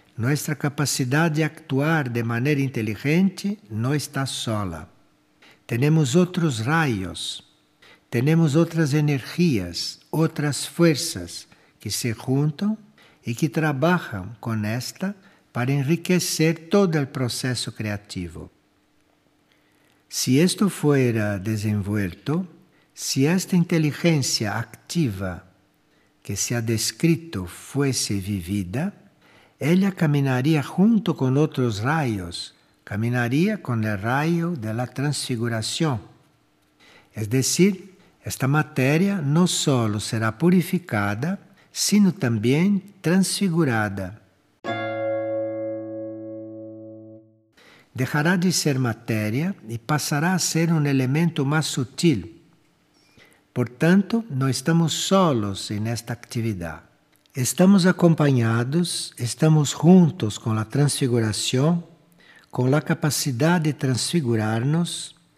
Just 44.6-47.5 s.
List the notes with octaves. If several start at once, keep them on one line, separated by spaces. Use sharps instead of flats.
A2 C#5 F5